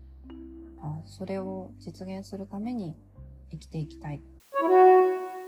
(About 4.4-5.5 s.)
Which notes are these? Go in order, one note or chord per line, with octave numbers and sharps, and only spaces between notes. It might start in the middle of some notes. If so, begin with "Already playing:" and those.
C#5
E4
F#4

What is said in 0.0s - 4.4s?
あそれを実現するために生きていきたい。